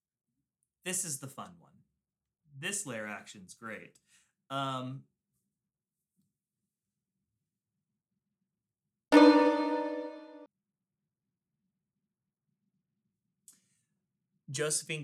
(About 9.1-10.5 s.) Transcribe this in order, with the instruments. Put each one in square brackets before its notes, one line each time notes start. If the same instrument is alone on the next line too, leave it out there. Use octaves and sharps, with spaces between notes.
[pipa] D4 D#4 B4 D5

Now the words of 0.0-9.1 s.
this is the fun one. This lair action's great. Um,